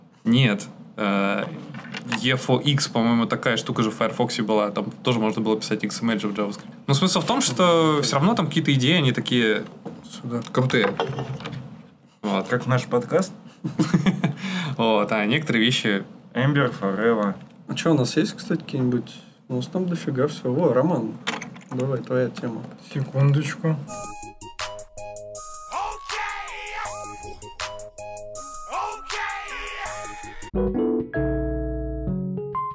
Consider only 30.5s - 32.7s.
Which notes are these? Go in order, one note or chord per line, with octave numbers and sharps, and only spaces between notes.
G#1 G3 F#4 A#4 B4
B3 D4 E4 F4 A4
A#1 C#3 D#4 A4 E5 G#6
C#3 F#3
G#4
C6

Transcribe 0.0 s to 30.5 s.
Нет. E4X, по-моему, такая штука же в Firefox была. Там тоже можно было писать XML же в JavaScript. Но смысл в том, что все равно там какие-то идеи, они такие Сюда. крутые. Вот. Как наш подкаст? Вот, а некоторые вещи Эмбер, Forever. А что, у нас есть, кстати, какие-нибудь... У нас там дофига всего. Во, Роман, давай, твоя тема. Секундочку.